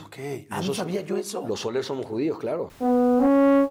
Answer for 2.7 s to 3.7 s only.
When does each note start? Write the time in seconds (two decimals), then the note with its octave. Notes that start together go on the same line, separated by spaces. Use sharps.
2.81 B3
3.20 C#4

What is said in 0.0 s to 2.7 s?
Ok. Ah, no sabía yo eso. Los soleros somos judíos, claro.